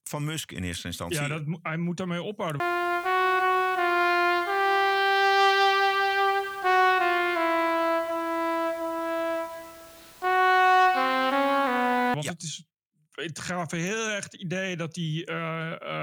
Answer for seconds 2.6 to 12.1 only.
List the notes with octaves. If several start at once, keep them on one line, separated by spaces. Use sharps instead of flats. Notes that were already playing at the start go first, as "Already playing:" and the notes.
Already playing: F4
F#4
F#4
F4
G4
F#4
F4
E4
E4
E4
F#4
C4
C#4
B3